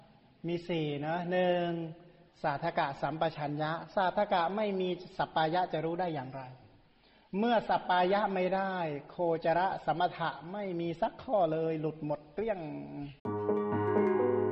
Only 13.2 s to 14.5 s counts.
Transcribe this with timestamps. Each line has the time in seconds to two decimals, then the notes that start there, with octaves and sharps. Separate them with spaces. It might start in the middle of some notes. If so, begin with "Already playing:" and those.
13.25 G#2 G#4
13.49 G#3
13.57 G#4
13.72 G#2
13.87 F#4
13.96 G#3 G4
14.07 F#4
14.19 B3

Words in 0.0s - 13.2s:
มีสี่นะหนึ่งสาธกะสัมปชัญญะสาธกะไม่มีสัปปายะจะรู้ได้อย่างไรเมื่อสัปปายะไม่ได้โคจระสมถะไม่มีสักข้อเลย หลุดหมดเกลี้ยง